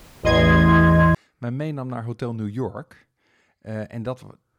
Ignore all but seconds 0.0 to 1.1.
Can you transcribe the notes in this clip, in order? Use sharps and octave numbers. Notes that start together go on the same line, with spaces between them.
A1 E2 D#5 C6 G#6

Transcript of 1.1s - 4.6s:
mij meenam naar Hotel New York. Eh, en dat wa-